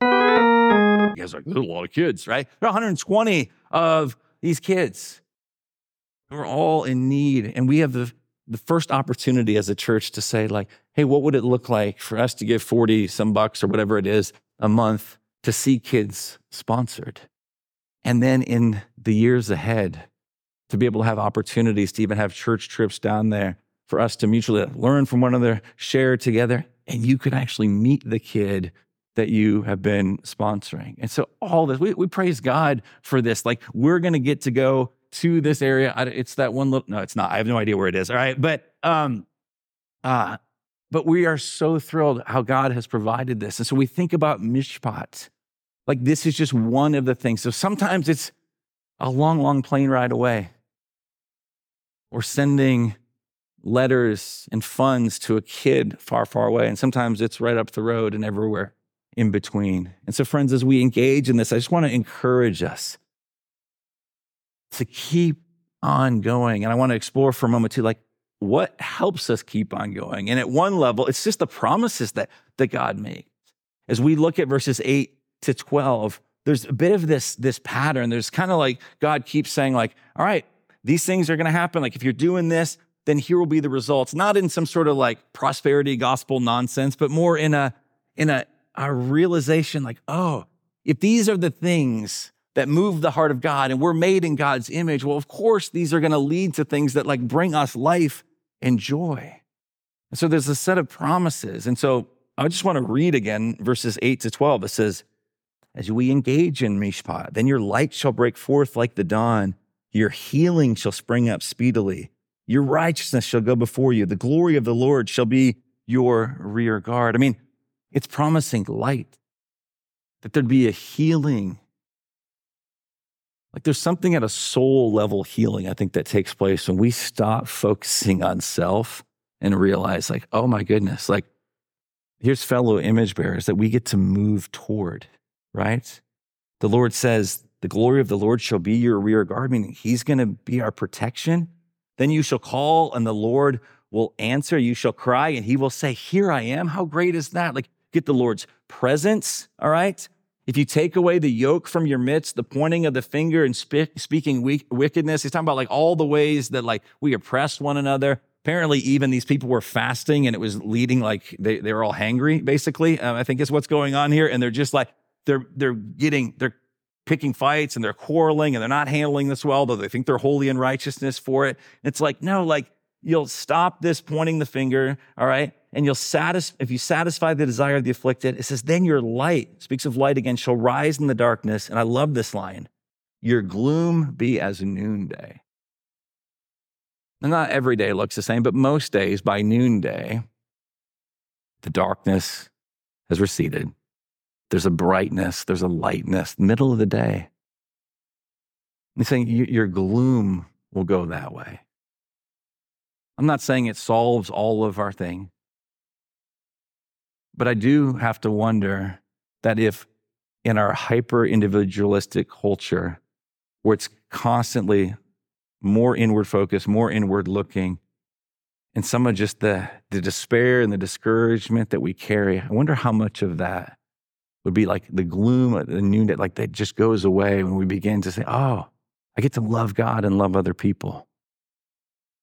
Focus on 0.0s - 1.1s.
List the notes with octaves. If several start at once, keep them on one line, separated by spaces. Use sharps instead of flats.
B3 B4
G4
G#4
A4
A#3 A#4
G#3 G#4
G#4